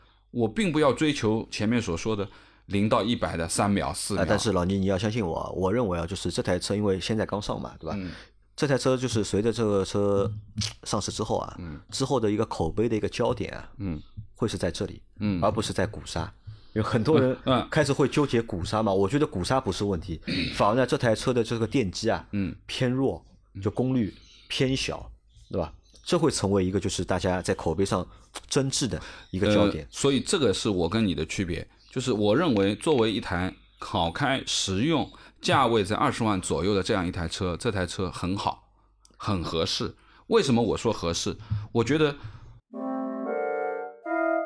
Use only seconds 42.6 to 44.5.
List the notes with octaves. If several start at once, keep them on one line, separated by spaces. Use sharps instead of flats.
G3 A3 C4
G3 D4 A4 A#4 C5 F#5
E4 D#5 F5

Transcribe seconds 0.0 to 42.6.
我并不要追求前面所说的零到一百的三秒、四但是老倪，你要相信我，我认为啊，就是这台车因为现在刚上嘛，对吧？嗯这台车就是随着这个车上市之后啊，之后的一个口碑的一个焦点啊，嗯会是在这里，嗯而不是在鼓刹。有很多人嗯开始会纠结鼓刹嘛，我觉得鼓刹不是问题，反而呢这台车的这个电机啊，嗯偏弱，就功率偏小，对吧？这会成为一个就是大家在口碑上争执的一个焦点呃。。所以这个是我跟你的区别，就是我认为作为一台好开、实用、价位在二十万左右的这样一台车，这台车很好，很合适。为什么我说合适？我觉得